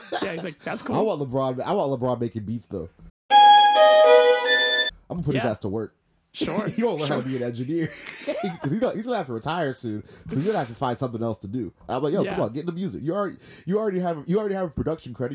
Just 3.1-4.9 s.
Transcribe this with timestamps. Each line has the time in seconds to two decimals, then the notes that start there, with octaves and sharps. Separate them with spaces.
3.30 G#5
3.75 D#5
4.06 B4
4.46 A6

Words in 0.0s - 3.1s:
Yeah, he's like, that's cool. I want LeBron. I want LeBron making beats though.